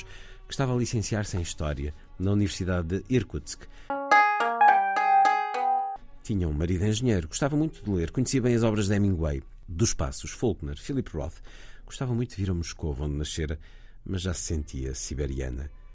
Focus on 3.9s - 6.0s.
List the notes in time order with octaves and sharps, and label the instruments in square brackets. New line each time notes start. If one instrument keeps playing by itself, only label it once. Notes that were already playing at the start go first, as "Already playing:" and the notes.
Already playing: [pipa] C#4
G#4
A#3
[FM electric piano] G#5
[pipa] G3 [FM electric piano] G5
[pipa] G#4
G#4
B3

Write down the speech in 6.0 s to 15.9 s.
Tinha um marido engenheiro, gostava muito de ler, conhecia bem as obras de Hemingway, dos Passos, Faulkner, Philip Roth. Gostava muito de vir a Moscou, onde nascera, mas já se sentia siberiana.